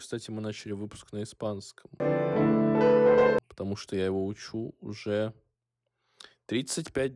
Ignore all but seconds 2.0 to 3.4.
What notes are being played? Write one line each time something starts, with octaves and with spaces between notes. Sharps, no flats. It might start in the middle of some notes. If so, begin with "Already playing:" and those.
Already playing: D3 F3 C4 E4 B4 D5
D3 A3 E4
A4
B4
C5
C5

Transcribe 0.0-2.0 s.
кстати, мы начали выпуск на испанском?